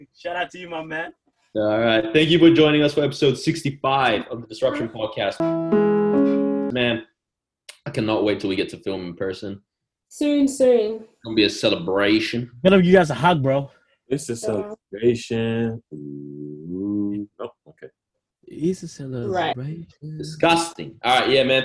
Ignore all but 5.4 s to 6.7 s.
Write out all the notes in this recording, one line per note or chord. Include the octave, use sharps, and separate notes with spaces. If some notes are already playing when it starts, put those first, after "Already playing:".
Already playing: E3 E4
G#3
C#4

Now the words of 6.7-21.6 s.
Man, I cannot wait till we get to film in person. Soon, soon. It's going to be a celebration. Gotta give you guys a hug, bro. It's a celebration. Ooh, oh, okay. It's a celebration. Right. Disgusting. All right. Yeah, man.